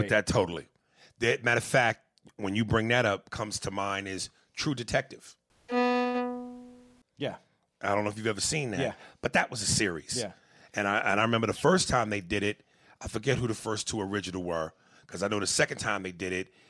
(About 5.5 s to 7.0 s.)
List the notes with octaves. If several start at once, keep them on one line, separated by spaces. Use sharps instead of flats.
B3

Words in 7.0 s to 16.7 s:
Yeah, I don't know if you've ever seen that. Yeah. But that was a series. Yeah. And I and I remember the first time they did it, I forget who the first two original were, because I know the second time they did it,